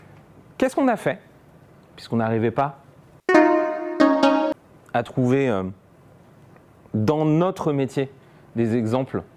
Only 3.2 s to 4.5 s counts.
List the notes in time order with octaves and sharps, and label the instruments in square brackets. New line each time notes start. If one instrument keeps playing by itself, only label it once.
[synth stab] F#4
D#4 F4
C#4 D#4
C#4 D#4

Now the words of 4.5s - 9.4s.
à trouver euh, dans notre métier des exemples